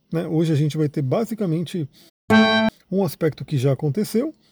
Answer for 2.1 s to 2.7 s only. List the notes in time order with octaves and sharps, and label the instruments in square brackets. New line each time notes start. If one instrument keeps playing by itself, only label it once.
[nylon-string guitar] A3 [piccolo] G5